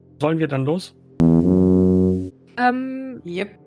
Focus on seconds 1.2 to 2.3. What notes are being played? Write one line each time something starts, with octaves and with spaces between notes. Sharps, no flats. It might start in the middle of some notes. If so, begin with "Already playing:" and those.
Already playing: E2
F#2